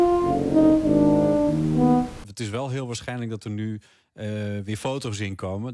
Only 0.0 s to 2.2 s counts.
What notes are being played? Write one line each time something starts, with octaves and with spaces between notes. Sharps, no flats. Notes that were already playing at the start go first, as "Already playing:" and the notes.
Already playing: F4
F#1 F2 D3
D#4
G#1 G#2 D#3 D4
D#2 D#3
B3